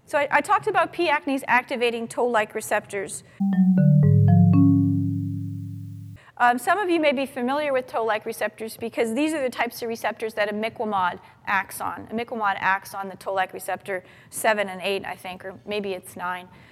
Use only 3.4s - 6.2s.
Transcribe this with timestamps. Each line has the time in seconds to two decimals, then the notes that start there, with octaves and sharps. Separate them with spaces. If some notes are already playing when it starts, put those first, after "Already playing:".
Already playing: G3
3.53 F#3
3.78 D3
4.03 G#2
4.28 F3
4.54 C#4